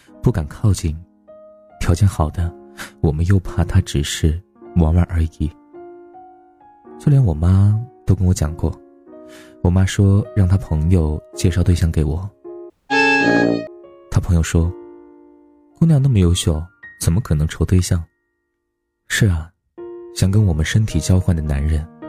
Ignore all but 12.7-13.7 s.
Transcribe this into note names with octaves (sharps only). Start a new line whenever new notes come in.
C#3 A4 G#5 E7
A#1 D#5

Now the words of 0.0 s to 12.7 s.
不敢靠近，条件好的我们又怕他只是玩玩而已。就连我妈都跟我讲过，我妈说让她朋友介绍对象给我，